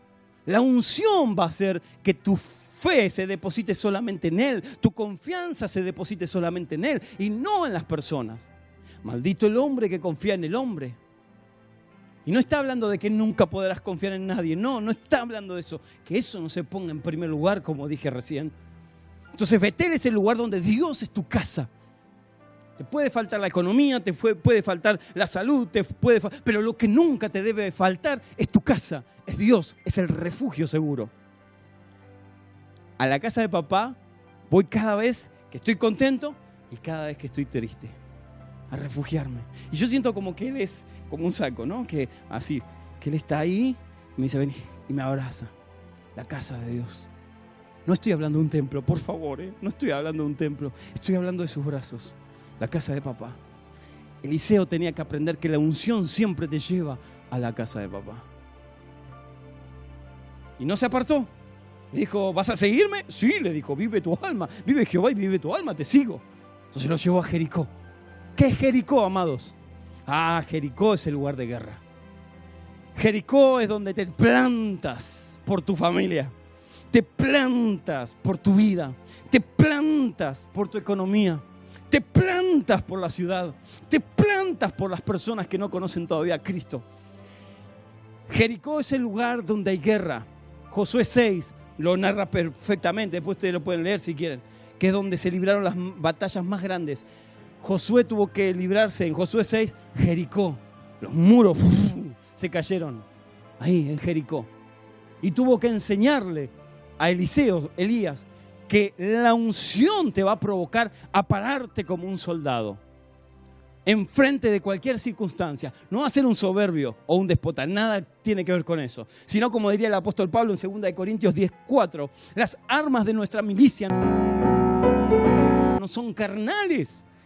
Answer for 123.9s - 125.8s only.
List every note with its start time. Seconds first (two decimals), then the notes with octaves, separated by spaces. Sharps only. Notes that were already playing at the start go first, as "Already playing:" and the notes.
Already playing: B2 F#3
124.02 C#2
124.42 B2 F#3
124.83 C#2 B4
125.11 A4
125.24 B2 F#3
125.38 C#4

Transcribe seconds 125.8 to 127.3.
no son carnales,